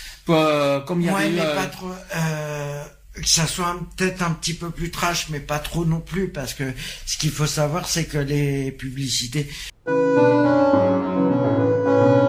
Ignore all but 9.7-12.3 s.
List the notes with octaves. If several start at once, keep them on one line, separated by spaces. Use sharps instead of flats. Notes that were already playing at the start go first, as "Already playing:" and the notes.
C#3 E3 B4
B2 D3 D4
F#2 C#4
G#2 F#3
F#2 F#3
C#3 E3
B2 D3 C#4
F#2 A2
C#3 E3 B4
A2 C#3 C#4
B2 D3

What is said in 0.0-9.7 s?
euh, comme il y Ouais, avait eu, mais euh, pas trop. Euh, que ça soit peut-être un petit peu plus trash, mais pas trop non plus, parce que ce qu'il faut savoir, c'est que les publicités,